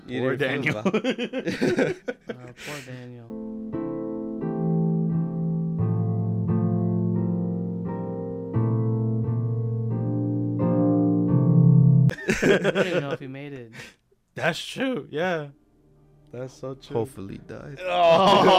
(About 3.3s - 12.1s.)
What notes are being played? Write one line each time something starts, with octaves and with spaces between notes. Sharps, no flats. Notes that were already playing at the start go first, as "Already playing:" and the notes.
Already playing: A3 C4 E4
A3 C4 E4
E3 A3 C4 G4
E3 A3 C4 G4
A2 F3 A3
A2 F3 A3
G3 C4 E4 A#4
G3 C4 E4 A#4
A#2 A3 E4
A#2 A3 E4
F3 A#3 D4 G4 C5
F3 A#3 D4 G4 C5
C3 E3 A3